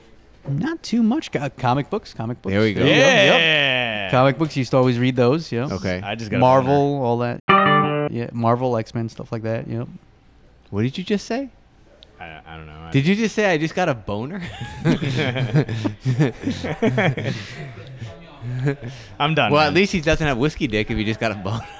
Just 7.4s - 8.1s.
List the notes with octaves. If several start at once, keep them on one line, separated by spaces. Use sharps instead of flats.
G3 D5
D#5
D3 D5
D3